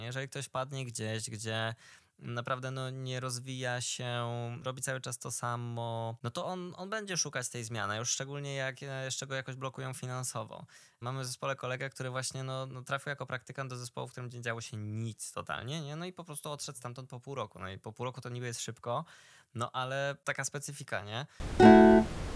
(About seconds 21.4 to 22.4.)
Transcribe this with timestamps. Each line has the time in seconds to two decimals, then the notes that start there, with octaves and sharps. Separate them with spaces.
21.60 F#4
21.62 A3
21.65 E4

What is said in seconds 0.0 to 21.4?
Jeżeli ktoś padnie gdzieś, gdzie naprawdę no, nie rozwija się, robi cały czas to samo, no to on, on będzie szukać tej zmiany, już szczególnie jak jeszcze go jakoś blokują finansowo. Mamy w zespole kolegę, który właśnie no, no, trafił jako praktykant do zespołu, w którym nie działo się nic totalnie, nie? No i po prostu odszedł stamtąd po pół roku. No i po pół roku to niby jest szybko, no ale taka specyfika, nie?